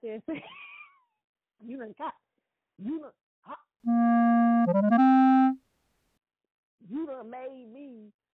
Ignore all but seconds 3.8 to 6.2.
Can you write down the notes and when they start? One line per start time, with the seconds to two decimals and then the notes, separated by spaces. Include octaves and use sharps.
3.86 A#3
4.67 F3
4.73 G3
4.82 G#3
4.91 A#3
4.98 C4